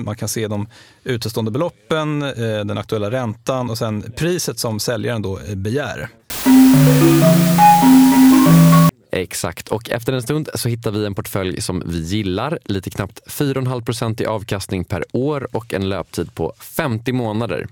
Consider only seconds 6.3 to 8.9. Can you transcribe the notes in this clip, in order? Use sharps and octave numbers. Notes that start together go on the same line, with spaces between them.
C4
D3
B4
E4
F3
G#5
C4
C4
D#4
E3
C#6